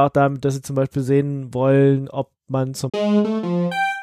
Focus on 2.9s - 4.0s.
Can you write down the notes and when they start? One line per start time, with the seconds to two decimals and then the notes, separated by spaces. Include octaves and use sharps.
2.94 G#3
3.24 A3
3.43 F3
3.71 G5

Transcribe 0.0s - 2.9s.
auch damit, dass sie zum Beispiel sehen wollen, ob man zum